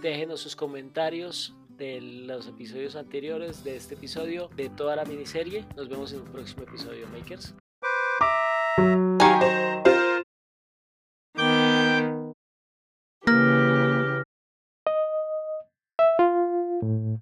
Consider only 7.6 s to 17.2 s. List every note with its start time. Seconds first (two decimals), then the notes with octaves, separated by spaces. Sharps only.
7.83 B4 C5 D6
8.21 E5 A#5 D6
8.78 F#3
9.20 D#3 G4 C#5 F5 G#5 A#5
9.41 C5 A#5
9.85 F4 A#4 C5
11.38 D#3 B3 G5 D6 G6
13.27 C#3 E3 A#3 G4 F6 A#6
14.87 D#5
15.99 E5
16.19 F4
16.82 A2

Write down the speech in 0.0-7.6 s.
Déjenos sus comentarios de los episodios anteriores, de este episodio, de toda la miniserie. Nos vemos en un próximo episodio, Makers.